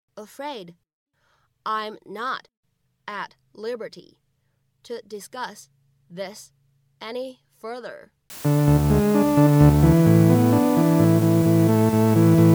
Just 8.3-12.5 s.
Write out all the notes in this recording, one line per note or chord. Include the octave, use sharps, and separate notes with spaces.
D3
D2
G#3
D4
D3
D2
E3
A2
B3
D4
E3
A2
E3
A2
A3
A2
E3
A2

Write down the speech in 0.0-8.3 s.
afraid I'm not at liberty to discuss this any further